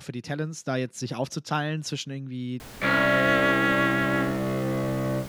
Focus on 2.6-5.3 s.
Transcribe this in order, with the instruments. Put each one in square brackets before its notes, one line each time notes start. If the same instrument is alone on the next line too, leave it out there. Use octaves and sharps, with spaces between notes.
[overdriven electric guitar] C2 [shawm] C#4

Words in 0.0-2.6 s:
für die Talents, da jetzt sich aufzuteilen zwischen irgendwie